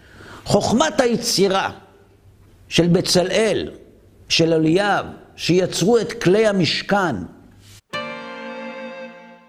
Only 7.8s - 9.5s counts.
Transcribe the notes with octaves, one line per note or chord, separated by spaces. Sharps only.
F3 A#3 C#4 C5 D5